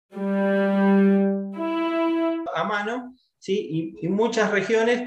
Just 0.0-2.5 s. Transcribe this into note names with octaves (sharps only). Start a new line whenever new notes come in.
G3
E4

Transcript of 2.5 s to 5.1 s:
a mano, ¿sí? y, muchas regiones